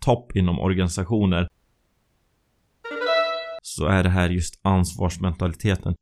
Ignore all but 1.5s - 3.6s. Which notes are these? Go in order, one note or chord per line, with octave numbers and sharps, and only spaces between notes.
A#4
D4
A#4
B4
E5